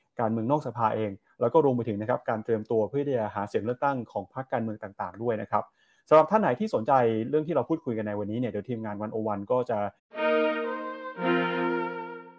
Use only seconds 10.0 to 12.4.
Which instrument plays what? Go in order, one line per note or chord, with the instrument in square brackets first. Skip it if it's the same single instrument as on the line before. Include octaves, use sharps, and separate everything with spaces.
[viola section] A#3 D#4 A#4 [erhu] D#5
[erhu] C5
[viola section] F3 C4 F4 [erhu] A#4